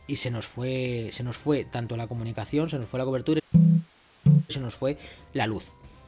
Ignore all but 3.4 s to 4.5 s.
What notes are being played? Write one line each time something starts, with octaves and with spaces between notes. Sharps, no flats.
E3 G3
D3 F3